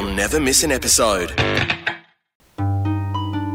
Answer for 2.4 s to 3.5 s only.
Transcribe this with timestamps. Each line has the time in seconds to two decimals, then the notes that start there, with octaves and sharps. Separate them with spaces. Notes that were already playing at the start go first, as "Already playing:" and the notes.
2.58 G2
2.85 D#4
3.14 B5
3.33 D4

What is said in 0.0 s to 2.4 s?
never miss an episode.